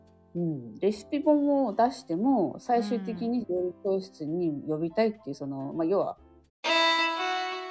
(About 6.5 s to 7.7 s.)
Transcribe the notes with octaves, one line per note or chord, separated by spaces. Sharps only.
E4
F#4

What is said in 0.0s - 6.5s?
うん、レシピ本を出しても、最終的に料理教室に呼びたいっていう、その、まあ、要は、